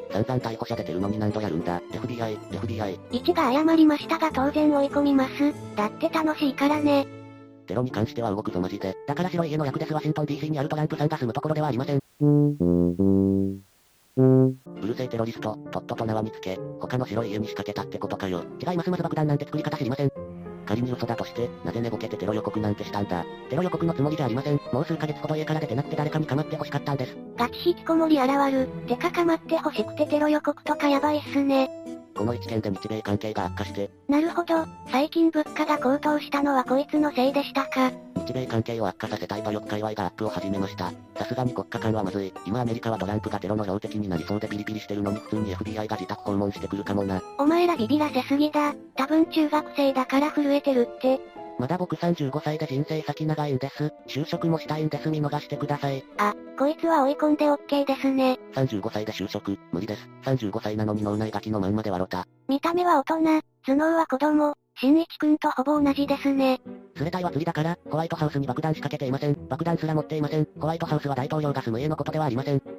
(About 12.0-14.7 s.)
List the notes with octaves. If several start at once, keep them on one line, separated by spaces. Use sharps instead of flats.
D3
F2
G2
C3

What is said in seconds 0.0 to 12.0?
散々逮捕者出てるのに何度やるんだ。FBI、FBI。一が謝りましたが当然追い込みます。だって楽しいからね。テロに関しては動くぞマジで。だから白い家の役ですワシントン DC にあるトランプさんが住むところではありません。